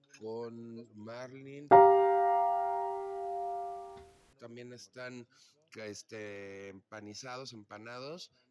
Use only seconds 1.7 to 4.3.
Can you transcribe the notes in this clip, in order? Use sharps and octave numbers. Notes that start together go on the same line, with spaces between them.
G4 F5 A#5